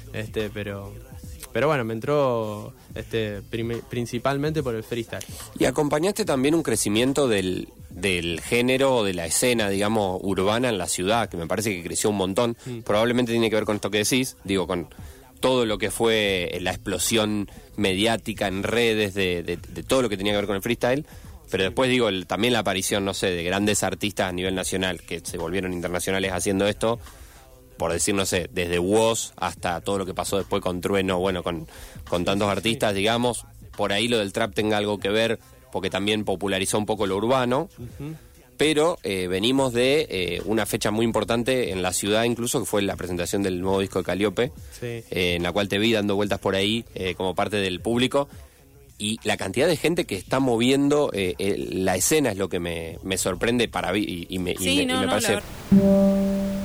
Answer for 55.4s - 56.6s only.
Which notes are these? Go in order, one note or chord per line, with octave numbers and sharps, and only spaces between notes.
G3